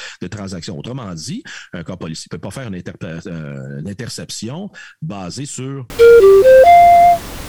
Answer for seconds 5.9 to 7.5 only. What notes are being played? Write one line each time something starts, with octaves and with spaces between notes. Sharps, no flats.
A#4
G4
C5
F5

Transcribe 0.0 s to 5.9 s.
de, transaction. Autrement dit, un corps policier ne peut pas faire une, euh, une, interception basée sur